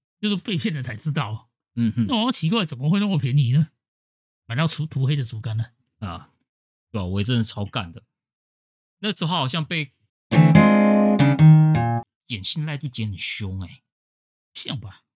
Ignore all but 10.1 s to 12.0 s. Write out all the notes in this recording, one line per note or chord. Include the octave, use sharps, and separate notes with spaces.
D3 E3 A3 C4 D4
G#3 C4 D4 F4 D#5
C#3 B3 D4
D#3
A#2